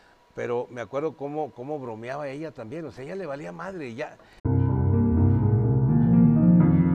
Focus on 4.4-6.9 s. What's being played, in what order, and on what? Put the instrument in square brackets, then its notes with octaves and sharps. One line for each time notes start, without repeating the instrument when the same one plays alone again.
[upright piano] C2 [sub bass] G2
[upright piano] G3
[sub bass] F2
G2
[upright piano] A#3
[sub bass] F2
[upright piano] C2 [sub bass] G2
[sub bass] G#2
[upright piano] G#3
[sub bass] A#2
[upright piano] C2
[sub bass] C3
[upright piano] A#2 [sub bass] D#3
[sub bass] F3
[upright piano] A#3
[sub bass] D#3
[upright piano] D#4
[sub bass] F3
[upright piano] F2 [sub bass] D#3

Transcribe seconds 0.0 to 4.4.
Pero me acuerdo cómo, cómo bromeaba ella también, o sea, ella le valía madre, ya,